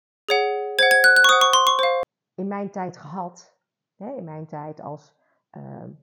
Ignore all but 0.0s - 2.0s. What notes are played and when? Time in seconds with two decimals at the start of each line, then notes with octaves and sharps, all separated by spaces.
0.29 G#4 C#5 F#5
0.79 C5 F#5 G#6
0.91 G#6
1.04 F#6
1.16 F#6
1.24 C#6
1.29 C5 D#6
1.32 F#5
1.41 C#6
1.53 C6
1.67 C#6
1.79 C5 F5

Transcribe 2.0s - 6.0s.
in mijn tijd gehad. In mijn tijd als uh,